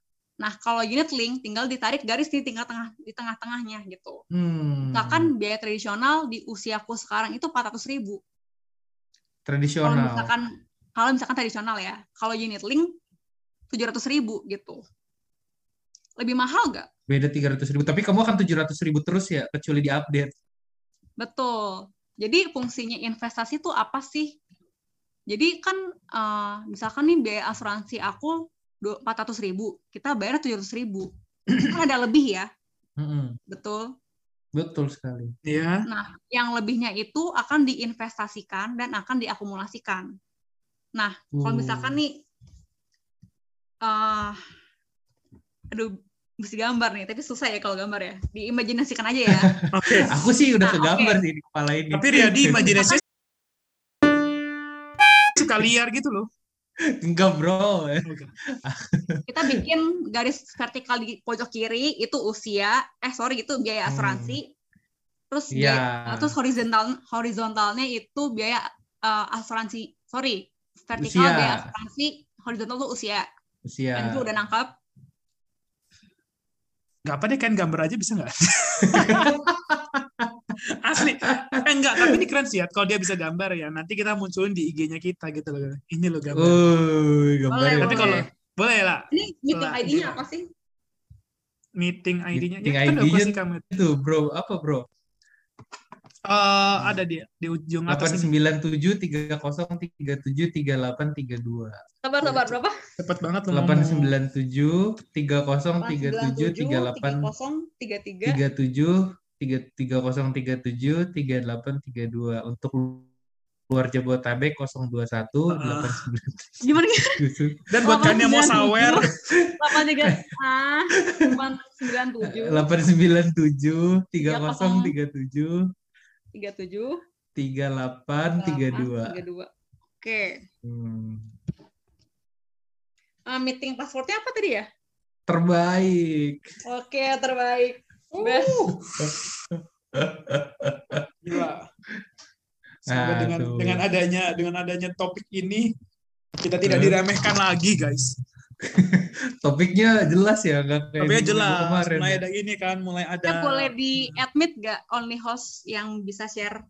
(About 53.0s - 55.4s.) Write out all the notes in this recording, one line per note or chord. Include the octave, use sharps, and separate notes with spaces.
D4
G5 G#5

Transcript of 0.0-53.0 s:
Nah, kalau unit link tinggal ditarik garis di tinggal tengah di tengah-tengahnya gitu. Hmm. Misalkan biaya tradisional di usiaku sekarang itu 400 ribu. Kalau Tradisional. misalkan kalau misalkan tradisional ya, kalau unit link 700 ribu gitu. Lebih mahal nggak? Beda 300 ribu. Tapi kamu akan 700 ribu terus ya, kecuali diupdate. Betul. Jadi fungsinya investasi itu apa sih? Jadi kan eh, misalkan nih biaya asuransi aku 400 ribu, kita bayar 700 ribu. Kan ada lebih ya, Mm-mm. betul. Betul sekali. Iya. Nah, yang lebihnya itu akan diinvestasikan dan akan diakumulasikan. Nah, kalau Hmm. misalkan nih, eh aduh, mesti gambar nih, tapi susah ya kalau gambar ya. Diimajinasikan aja ya. Oke. Aku sih udah Nah, kegambar oke. sih di kepala ini. Tapi Riyadi imajinasinya